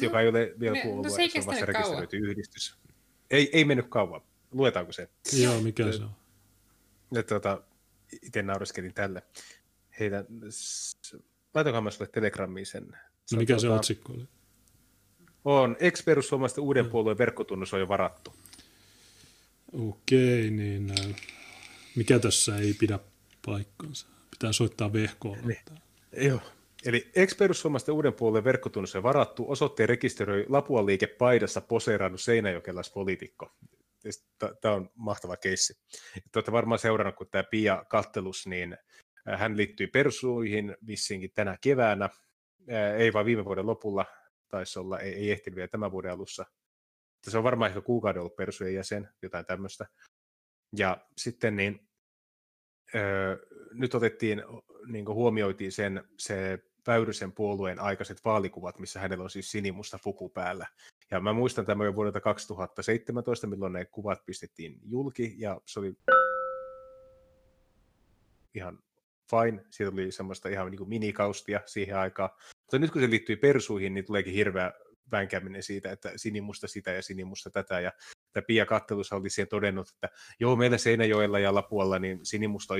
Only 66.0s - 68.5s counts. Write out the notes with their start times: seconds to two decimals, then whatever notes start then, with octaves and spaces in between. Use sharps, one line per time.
66.08 C5 E6